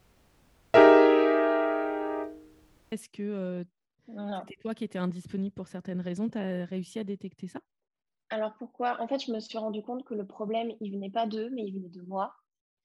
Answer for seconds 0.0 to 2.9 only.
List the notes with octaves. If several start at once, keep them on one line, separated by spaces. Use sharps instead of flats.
D#4 G4 G#4 A#4 E5